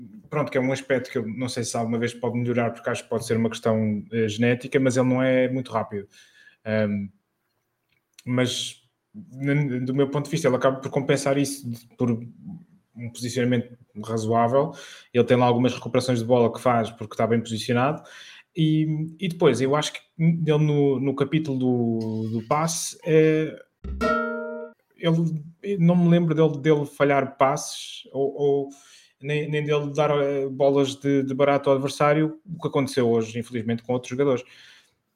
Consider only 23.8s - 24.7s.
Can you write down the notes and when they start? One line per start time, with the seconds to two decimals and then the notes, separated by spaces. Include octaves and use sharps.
23.84 C2
24.01 A#3 A4 A#4 D#5